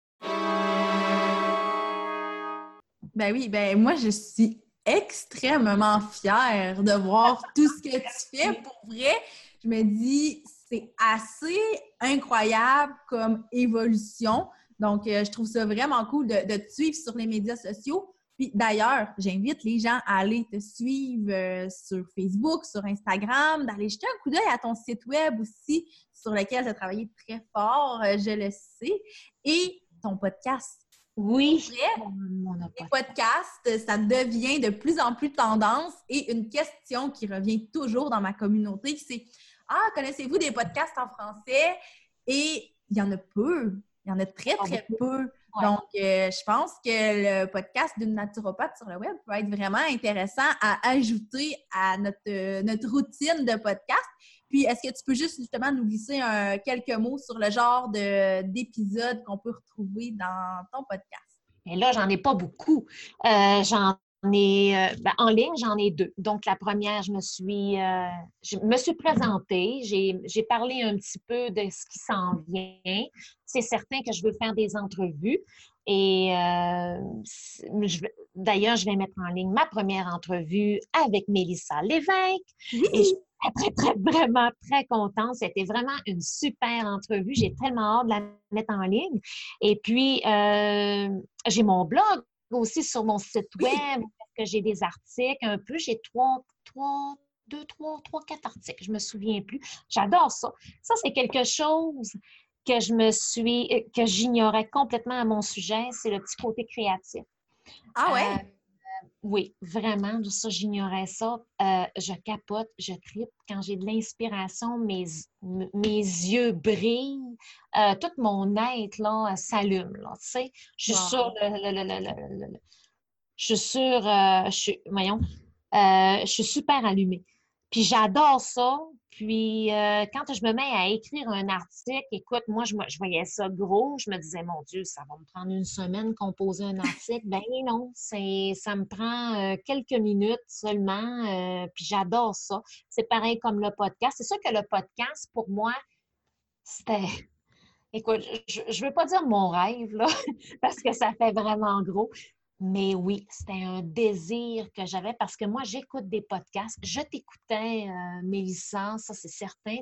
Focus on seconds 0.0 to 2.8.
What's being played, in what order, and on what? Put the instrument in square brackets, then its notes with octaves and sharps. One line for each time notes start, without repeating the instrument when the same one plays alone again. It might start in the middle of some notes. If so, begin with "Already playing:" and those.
[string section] G3 E4 [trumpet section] D#4 G#4 [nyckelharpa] E5 C#6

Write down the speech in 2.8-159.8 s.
Ben oui, ben moi, je suis extrêmement fière de voir tout ce que tu fais. Pour vrai, je me dis, c'est assez incroyable comme évolution. Donc, euh, je trouve ça vraiment cool de, de te suivre sur les médias sociaux. Puis d'ailleurs, j'invite les gens à aller te suivre euh, sur Facebook, sur Instagram, d'aller jeter un coup d'œil à ton site web aussi, sur lequel tu as travaillé très fort, euh, je le sais, et ton podcast. Oui. Mon podcast, ça devient de plus en plus tendance et une question qui revient toujours dans ma communauté, c'est Ah, connaissez-vous des podcasts en français? Et il y en a peu. Il y en a très, très peu. Donc, euh, je pense que le podcast d'une naturopathe sur le web peut être vraiment intéressant à ajouter à notre, euh, notre routine de podcast. Puis, est-ce que tu peux juste justement nous glisser quelques mots sur le genre d'épisodes qu'on peut retrouver dans ton podcast? Et là, j'en ai pas beaucoup. Euh, j'en ai, euh, ben, en ligne, j'en ai deux. Donc, la première, je me suis, euh, je me suis présentée. J'ai parlé un petit peu de ce qui s'en vient. C'est certain que je veux faire des entrevues. Et d'ailleurs, je vais mettre en ligne ma première entrevue avec Mélissa Lévesque. Et très, très, vraiment très contente. C'était vraiment une super entrevue. J'ai tellement hâte de la mettre en ligne. Et puis, euh, j'ai mon blog aussi sur mon site web que j'ai des articles un peu. J'ai trois, trois, deux, trois, trois, quatre articles. Je me souviens plus. J'adore ça. Ça, c'est quelque chose que je me suis, que j'ignorais complètement à mon sujet. C'est le petit côté créatif. Ah ouais? Euh, oui, vraiment, ça, j'ignorais ça. Euh, je capote, je tripe. Quand j'ai de l'inspiration, mes, mes yeux brillent, euh, tout mon être là, s'allume. Là, tu sais. Je suis sur le, je suis sur, je suis, voyons, euh, je suis super allumée. Puis j'adore ça. Puis euh, quand je me mets à écrire un article, écoute, moi, je, voyais ça gros. Je me disais, mon Dieu, ça va me prendre une semaine composer un article. ben non, ça me prend euh, quelques minutes seulement. Euh, puis j'adore ça. C'est pareil comme le podcast. C'est sûr que le podcast, pour moi, c'était. Écoute, je ne veux pas dire mon rêve, là, parce que ça fait vraiment gros, mais oui, c'était un désir que j'avais parce que moi, j'écoute des podcasts. Je t'écoutais, euh, Mélissa, ça c'est certain.